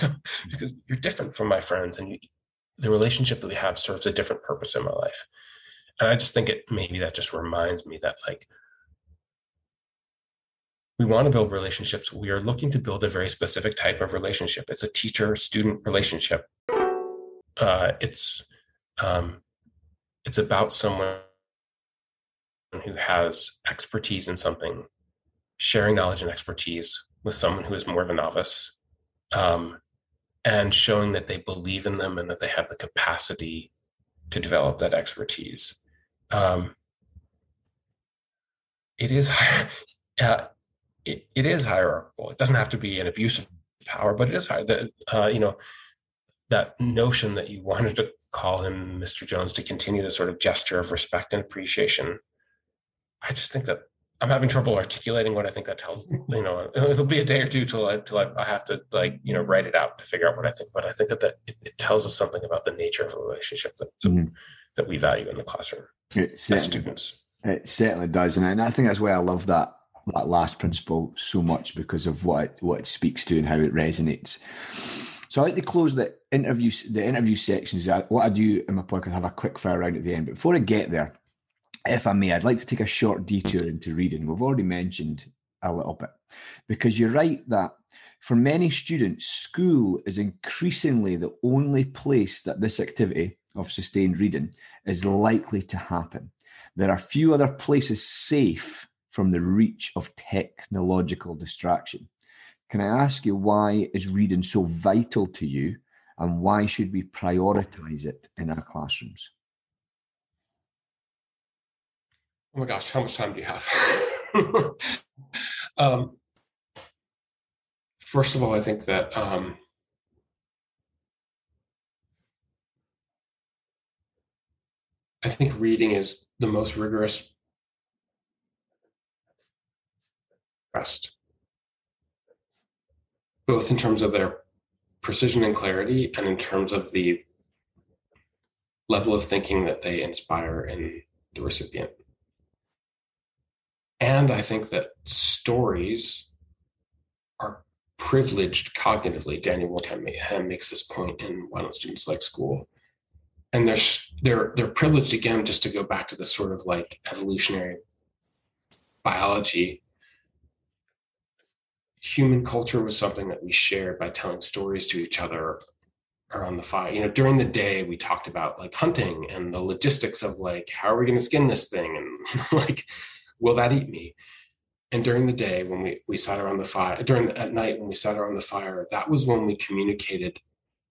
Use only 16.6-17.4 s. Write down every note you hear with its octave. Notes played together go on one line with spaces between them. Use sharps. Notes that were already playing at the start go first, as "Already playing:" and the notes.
F#4 G4 A4 B4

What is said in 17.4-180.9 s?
Uh, it's um, it's about someone who has expertise in something, sharing knowledge and expertise with someone who is more of a novice, um, and showing that they believe in them and that they have the capacity to develop that expertise. Um, it is uh, it, it is hierarchical. It doesn't have to be an abuse of power, but it is high. That uh, you know that notion that you wanted to call him Mr. Jones to continue the sort of gesture of respect and appreciation. I just think that I'm having trouble articulating what I think that tells. You know, it'll be a day or two till I till I, I have to like you know write it out to figure out what I think. But I think that that it, it tells us something about the nature of a relationship that mm-hmm. that we value in the classroom it as students. It certainly does, and I think that's why I love that that last principle so much because of what it, what it speaks to and how it resonates. So I like to close the interview the interview sections. What I do in my podcast, I have a quick fire round at the end. But before I get there, if I may, I'd like to take a short detour into reading. We've already mentioned a little bit because you're right that for many students, school is increasingly the only place that this activity of sustained reading is likely to happen. There are few other places safe from the reach of technological distraction. Can I ask you why is reading so vital to you and why should we prioritize it in our classrooms? Oh my gosh, how much time do you have? um, first of all, I think that um, I think reading is the most rigorous both in terms of their precision and clarity and in terms of the level of thinking that they inspire in the recipient. And I think that stories are privileged cognitively. Daniel Willingham makes this point in Why Don't Students Like School? And they're, they're, they're privileged again, just to go back to the sort of like evolutionary biology human culture was something that we shared by telling stories to each other around the fire. You know, during the day we talked about like hunting and the logistics of like how are we going to skin this thing and like will that eat me? And during the day when we we sat around the fire, during the, at night when we sat around the fire, that was when we communicated